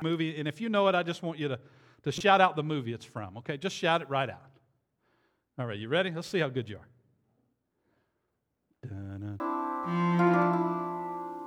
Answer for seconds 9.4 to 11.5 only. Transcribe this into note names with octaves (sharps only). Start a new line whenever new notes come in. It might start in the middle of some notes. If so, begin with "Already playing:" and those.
Already playing: C4 D4 E4
F3
F4
E4
D4
E4
E4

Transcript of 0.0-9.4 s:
movie, and if you know it, I just want you to to shout out the movie it's from. Okay, just shout it right out. All right, you ready? Let's see how good you are.